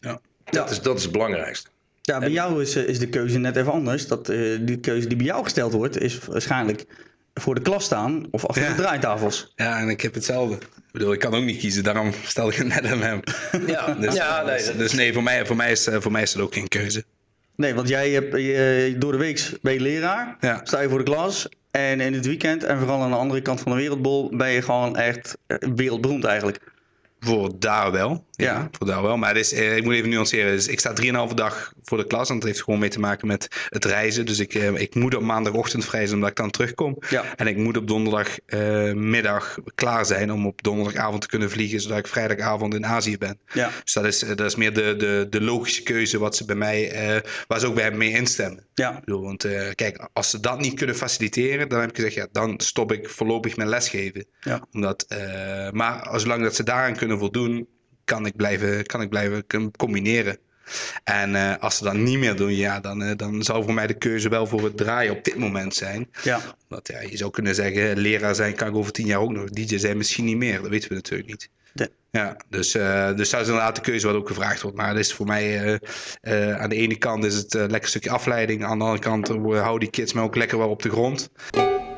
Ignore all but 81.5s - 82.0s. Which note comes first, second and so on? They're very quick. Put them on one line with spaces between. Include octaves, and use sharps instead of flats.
G#4 G4 F#5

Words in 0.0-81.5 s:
Ja. Dat, Is, dat is het belangrijkste. Ja, bij jou is, is de keuze net even anders. Dat, uh, die keuze die bij jou gesteld wordt, is waarschijnlijk voor de klas staan of achter de draaitafels. Ja, en ik heb hetzelfde. Ik bedoel, ik kan ook niet kiezen, daarom stel ik het net aan hem. Ja, dus, ja nee, dus nee, voor mij, voor, mij is, voor mij is het ook geen keuze. Nee, want jij hebt je, door de week ben je leraar, ja. sta je voor de klas. En in het weekend en vooral aan de andere kant van de wereldbol ben je gewoon echt eh, wereldberoemd eigenlijk. Voor daar wel. Ja, voor daar wel. Maar is, eh, ik moet even nuanceren. Dus ik sta 3,5 dag voor de klas. En dat heeft gewoon mee te maken met het reizen. Dus ik, eh, ik moet op maandagochtend vrij zijn omdat ik dan terugkom. Ja. En ik moet op donderdagmiddag klaar zijn om op donderdagavond te kunnen vliegen. Zodat ik vrijdagavond in Azië ben. Ja. Dus dat is, dat is meer de, de, de logische keuze wat ze bij mij, waar ze ook bij mee instemmen. Ja. Bedoel, want kijk, als ze dat niet kunnen faciliteren, dan heb ik gezegd, ja, dan stop ik voorlopig mijn lesgeven. Ja. Omdat, maar zolang dat ze daaraan kunnen voldoen, kan ik blijven, kan ik blijven combineren. En uh, als ze dat niet meer doen, ja, dan, uh, dan zou voor mij de keuze wel voor het draaien op dit moment zijn. Ja. Want ja, je zou kunnen zeggen, leraar zijn kan ik over tien jaar ook nog. DJ zijn misschien niet meer, dat weten we natuurlijk niet. Ja, dus, uh, dus dat is inderdaad de keuze wat ook gevraagd wordt. Maar dat is voor mij, uh, uh, aan de ene kant is het een lekker stukje afleiding. Aan de andere kant houden die kids me ook lekker wel op de grond.